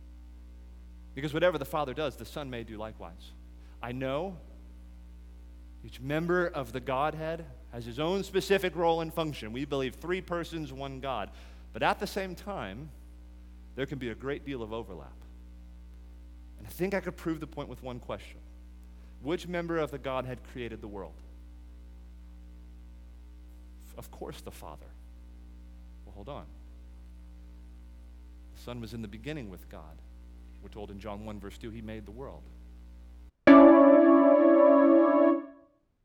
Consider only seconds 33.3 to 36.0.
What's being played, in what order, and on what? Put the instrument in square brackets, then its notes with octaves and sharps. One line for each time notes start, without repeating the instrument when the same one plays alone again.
[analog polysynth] C#4 D4 E4 C#5 D5